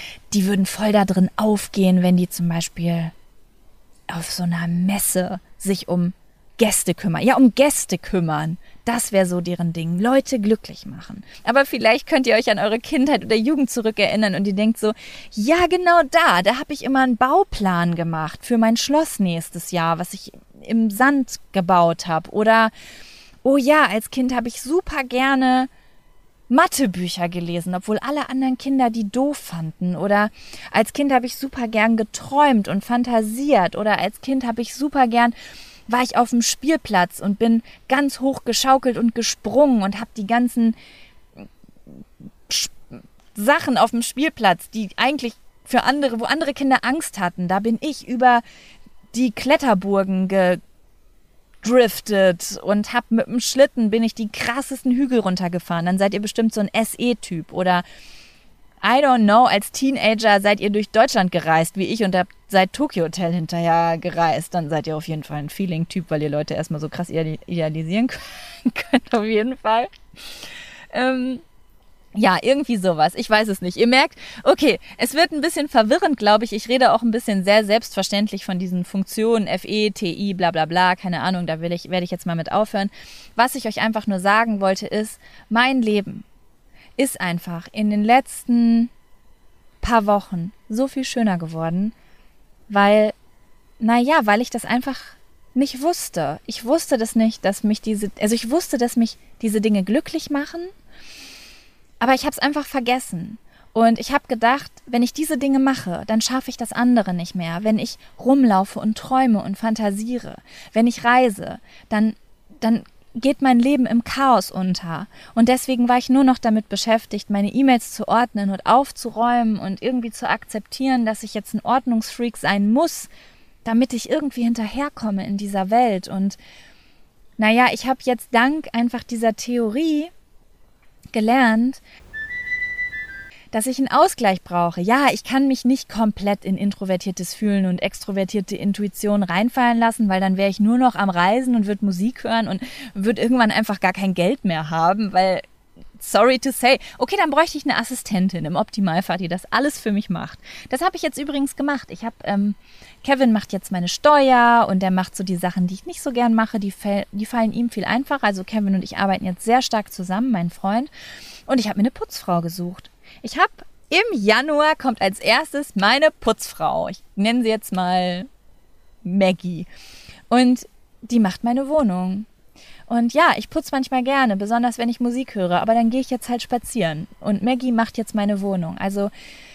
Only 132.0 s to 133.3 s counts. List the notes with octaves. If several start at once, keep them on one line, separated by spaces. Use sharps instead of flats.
A6
B6
B6
B6
B6
A6
G6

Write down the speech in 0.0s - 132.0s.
die würden voll da drin aufgehen, wenn die zum Beispiel auf so einer Messe sich um Gäste kümmern. Ja, um Gäste kümmern. Das wäre so deren Ding. Leute glücklich machen. Aber vielleicht könnt ihr euch an eure Kindheit oder Jugend zurückerinnern und ihr denkt so, ja, genau da, da habe ich immer einen Bauplan gemacht für mein Schloss nächstes Jahr, was ich im Sand gebaut habe. Oder, oh ja, als Kind habe ich super gerne Mathebücher gelesen, obwohl alle anderen Kinder die doof fanden. Oder als Kind habe ich super gern geträumt und fantasiert. Oder als Kind habe ich super gern war ich auf dem Spielplatz und bin ganz hoch geschaukelt und gesprungen und habe die ganzen Sachen auf dem Spielplatz, die eigentlich für andere, wo andere Kinder Angst hatten, da bin ich über die Kletterburgen ge gedriftet und hab mit dem Schlitten bin ich die krassesten Hügel runtergefahren. Dann seid ihr bestimmt so ein SE-Typ oder I don't know, als Teenager seid ihr durch Deutschland gereist, wie ich, und habt seit Tokyo Hotel hinterher gereist. Dann seid ihr auf jeden Fall ein Feeling-Typ, weil ihr Leute erstmal so krass idealisieren könnt, auf jeden Fall. Ähm, ja, irgendwie sowas. Ich weiß es nicht. Ihr merkt, okay, es wird ein bisschen verwirrend, glaube ich. Ich rede auch ein bisschen sehr selbstverständlich von diesen Funktionen FE, TI, bla bla bla, keine Ahnung, da will ich, werde ich jetzt mal mit aufhören. Was ich euch einfach nur sagen wollte, ist, mein Leben ist einfach in den letzten paar Wochen so viel schöner geworden, weil, naja, weil ich das einfach nicht wusste. Ich wusste das nicht, dass mich diese, also ich wusste, dass mich diese Dinge glücklich machen aber ich habe es einfach vergessen. Und ich habe gedacht, wenn ich diese Dinge mache, dann schaffe ich das andere nicht mehr. Wenn ich rumlaufe und träume und fantasiere, wenn ich reise, dann, dann geht mein Leben im Chaos unter. Und deswegen war ich nur noch damit beschäftigt, meine E-Mails zu ordnen und aufzuräumen und irgendwie zu akzeptieren, dass ich jetzt ein Ordnungsfreak sein muss, damit ich irgendwie hinterherkomme in dieser Welt. Und naja, ich habe jetzt dank einfach dieser Theorie gelernt,